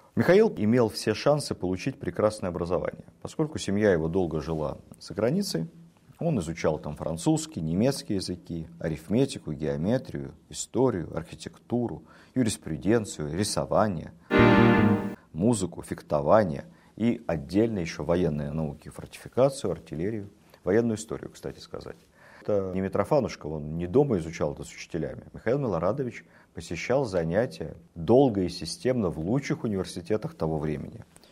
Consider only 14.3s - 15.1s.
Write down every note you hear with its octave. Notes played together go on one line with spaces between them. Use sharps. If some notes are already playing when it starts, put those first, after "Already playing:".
Already playing: D#3 G3 A#3 D4 F4
A#2
A#2
G#2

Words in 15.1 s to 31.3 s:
музыку, фехтование и отдельно еще военные науки, фортификацию, артиллерию, военную историю, кстати сказать. Это не Митрофанушка, он не дома изучал это с учителями. Михаил Милорадович посещал занятия долго и системно в лучших университетах того времени.